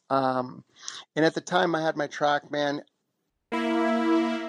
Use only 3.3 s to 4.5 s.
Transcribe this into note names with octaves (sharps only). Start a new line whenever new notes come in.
A#3 E4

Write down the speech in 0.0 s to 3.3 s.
Um, and at the time, I had my TrackMan.